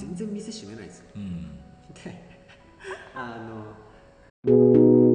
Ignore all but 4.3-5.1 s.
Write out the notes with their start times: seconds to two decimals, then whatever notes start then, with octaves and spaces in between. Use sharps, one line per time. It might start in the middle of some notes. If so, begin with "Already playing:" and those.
4.47 B2 G#4
4.75 D#4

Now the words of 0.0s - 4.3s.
全然店閉めないんですよ、うん。であの